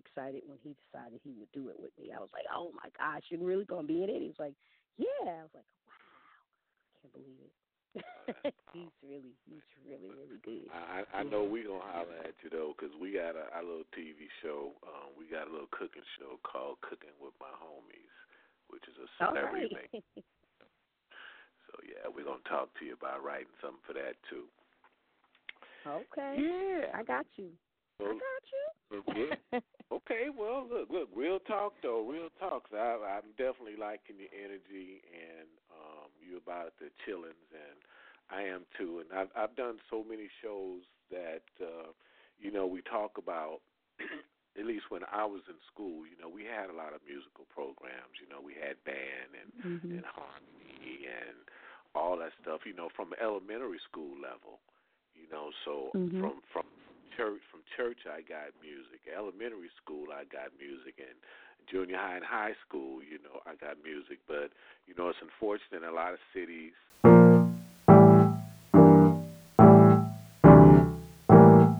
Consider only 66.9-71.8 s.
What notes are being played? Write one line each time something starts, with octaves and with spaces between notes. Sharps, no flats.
A#2 F3 A#3
A2 E3 G3
G2 E3 A#3
A2 E3 G3
D2 C3 E3 G3 D4
A2 E3 G3 A#3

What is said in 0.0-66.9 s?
excited when he decided he would do it with me. I was like, oh my gosh, you're really gonna be in it? He was like, yeah. I was like, wow, I can't believe it. he's really, he's really, really good. I I know we're gonna holler at you though, 'cause we got a, our little TV show. Um, we got a little cooking show called Cooking with My Homies, which is a celebrity right. thing. So yeah, we're gonna talk to you about writing something for that too. okay. Yeah. I got you. I got you. yeah. Okay, well, look, look, real talk though, real talk. 'cause I, I'm definitely liking your energy and um, you about the chillings, and I am too. And I've I've done so many shows that uh, you know we talk about. at least when I was in school, you know, we had a lot of musical programs. You know, we had band and Mhm. and harmony and all that stuff. You know, from elementary school level. You know, so Mhm. from from church from church I got music. Elementary school I got music and junior high and high school, you know, I got music. But, you know, it's unfortunate in a lot of cities,